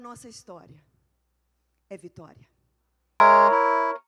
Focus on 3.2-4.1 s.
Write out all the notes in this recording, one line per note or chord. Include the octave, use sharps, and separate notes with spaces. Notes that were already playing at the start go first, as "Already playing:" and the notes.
Already playing: G#3 A#4 C#5 E5
E4